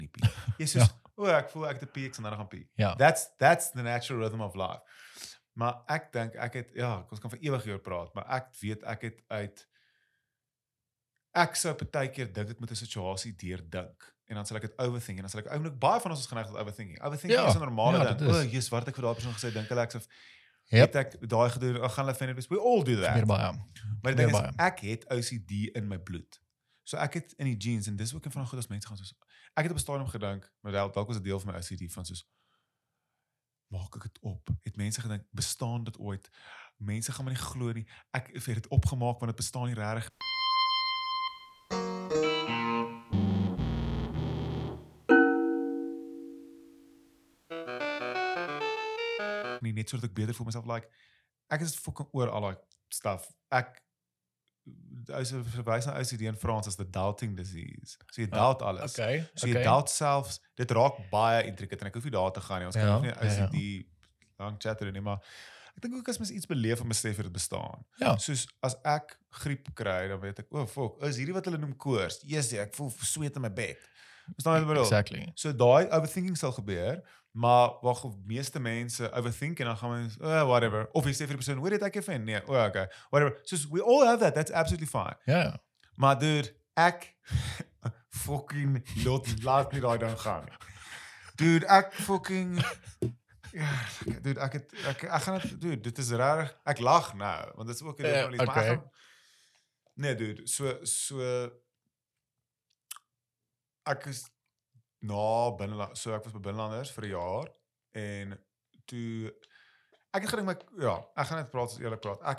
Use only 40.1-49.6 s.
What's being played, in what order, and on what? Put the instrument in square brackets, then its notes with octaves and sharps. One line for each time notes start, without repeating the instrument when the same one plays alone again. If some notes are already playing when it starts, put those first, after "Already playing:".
[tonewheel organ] C6
[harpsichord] F#3 A#3
D#3 D#4
[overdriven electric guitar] E4
A#2
[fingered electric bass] G2 F#3 G#3
A#1 D#2
D#2 B2
[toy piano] C#4 E4 A#4
[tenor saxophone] E3
B2
D4
B2
F#4
F3
D3
A4
A4
A#4
G#3
B2